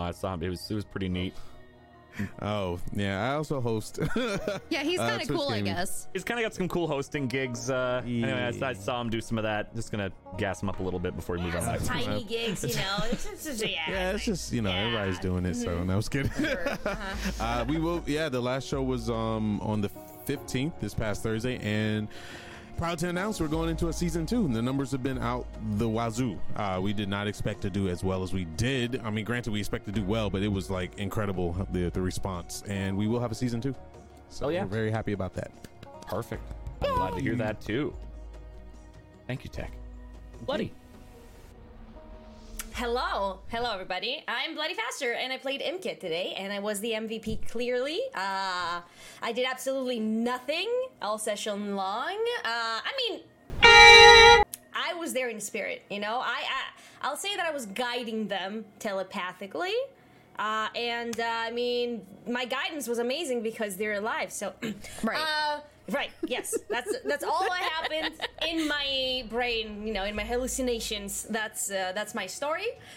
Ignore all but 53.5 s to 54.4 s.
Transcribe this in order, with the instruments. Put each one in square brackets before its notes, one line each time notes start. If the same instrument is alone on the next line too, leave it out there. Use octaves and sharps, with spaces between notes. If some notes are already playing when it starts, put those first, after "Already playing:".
[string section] G#4 B6 [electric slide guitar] A#4